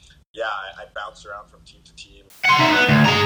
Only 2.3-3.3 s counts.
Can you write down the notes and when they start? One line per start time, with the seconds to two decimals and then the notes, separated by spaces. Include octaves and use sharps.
2.45 F#5 C6
2.59 D#4 E5
2.72 B3
2.88 D2
3.05 G#4 A#5